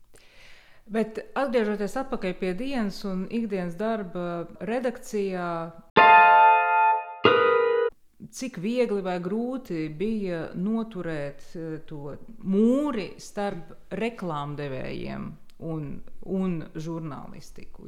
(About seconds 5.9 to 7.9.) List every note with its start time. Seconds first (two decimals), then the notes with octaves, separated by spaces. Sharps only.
5.97 A4 C5 D#5 F5 A5
7.25 G#4 A#4 B4 D#6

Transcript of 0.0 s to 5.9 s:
Bet atgriežoties atpakaļ pie dienas un ikdienas darba redakcijā,